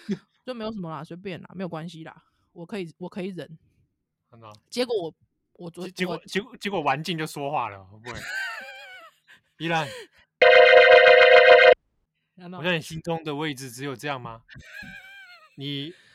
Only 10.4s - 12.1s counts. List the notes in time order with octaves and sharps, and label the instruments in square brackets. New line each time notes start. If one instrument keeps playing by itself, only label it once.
[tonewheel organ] B4 C5 D#5 F5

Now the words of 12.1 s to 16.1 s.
我在你心中的位置只有这样吗？你